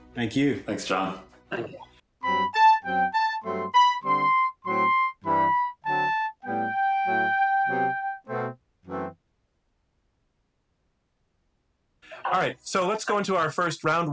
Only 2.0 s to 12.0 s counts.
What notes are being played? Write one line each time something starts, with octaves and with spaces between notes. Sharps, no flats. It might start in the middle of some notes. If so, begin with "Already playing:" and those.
G2 F#3 C4 B5
A5
F#2 F#3 C4 G5
A5
G2 F#3 A3 C4 C6
B5
D3 G3 C4 C6
A2 F#3 C4 C6
G2 E3 G3 C4 B5
D3 F#3 C4 A5
A2 G3 B3 G5
A2 F#3 A3
C3 F#3 B3
B2 A3 C4
F#2 E3 A3 C4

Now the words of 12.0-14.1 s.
All right, so let's go into our first round.